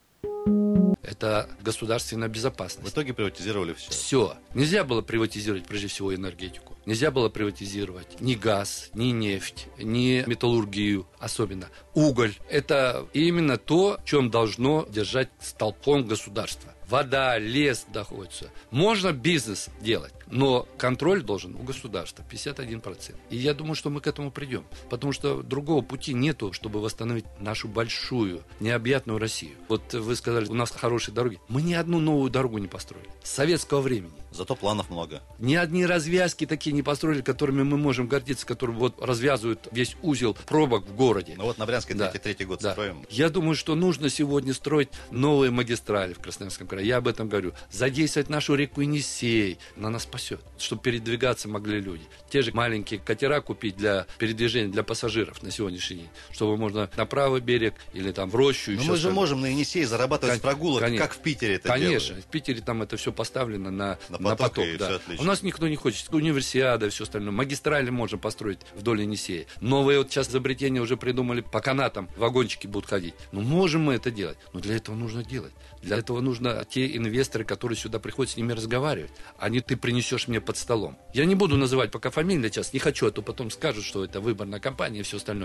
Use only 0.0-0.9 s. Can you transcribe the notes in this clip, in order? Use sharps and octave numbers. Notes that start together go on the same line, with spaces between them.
G#4
G#3
F#3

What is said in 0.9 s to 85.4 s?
Это государственная В безопасность. итоге приватизировали все. Все. Нельзя было приватизировать, прежде всего, энергетику. Нельзя было приватизировать ни газ, ни нефть, ни металлургию, особенно уголь. Это именно то, чем должно держать столпом государства. Вода, лес находится. Можно бизнес делать, но контроль должен у государства 51%. И я думаю, что мы к этому придем. Потому что другого пути нету, чтобы восстановить нашу большую, необъятную Россию. Вот вы сказали, у нас хорошие дороги. Мы ни одну новую дорогу не построили. С советского времени. Зато планов много. Ни одни развязки такие не построили, которыми мы можем гордиться, которые вот развязывают весь узел пробок в городе. Городе. Ну вот на Брянской Да. третий, год Да. строим. Я думаю, что нужно сегодня строить новые магистрали в Красноярском крае. Я об этом говорю. Задействовать нашу реку Енисей. Она нас спасет, чтобы передвигаться могли люди. Те же маленькие катера купить для передвижения, для пассажиров на сегодняшний день. Чтобы можно на правый берег или там в рощу. Но мы же можем на Енисее зарабатывать Кон- прогулок, конечно. как в Питере это Конечно, делают. в Питере там это все поставлено на, На на поток, поток. и да. У нас никто не хочет. Универсиада и все остальное. Магистрали можно построить вдоль Енисея. Новые вот сейчас изобретения уже придумали, по канатам вагончики будут ходить. Ну, можем мы это делать. Но для этого нужно делать. Для этого нужно те инвесторы, которые сюда приходят, с ними разговаривать. А не ты принесешь мне под столом. Я не буду называть пока фамилии сейчас, не хочу, а то потом скажут, что это выборная кампания и все остальное.